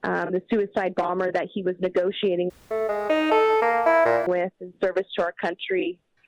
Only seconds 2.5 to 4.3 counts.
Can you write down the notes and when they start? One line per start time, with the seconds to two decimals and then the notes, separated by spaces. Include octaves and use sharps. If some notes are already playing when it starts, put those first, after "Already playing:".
2.71 A3
2.89 G#3
3.09 D#4
3.31 A4
3.62 A#3
3.86 E4
4.05 A#2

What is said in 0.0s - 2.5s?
um, the suicide bomber that he was negotiating